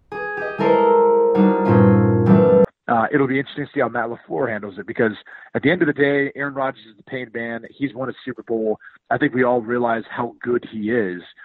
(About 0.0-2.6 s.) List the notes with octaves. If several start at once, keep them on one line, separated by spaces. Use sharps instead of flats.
G#4
G4 D#5
G#3 E4 A4 A#4 C5
G3 A#3 D4 D#4 F#4
G2 A#2 A3 C4 C#4 F4
F#2 E3 G3 A3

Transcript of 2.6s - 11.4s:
uh, it'll be interesting to see how Matt LaFleur handles it because at the end of the day, Aaron Rodgers is the pain man. He's won a Super Bowl. I think we all realize how good he is.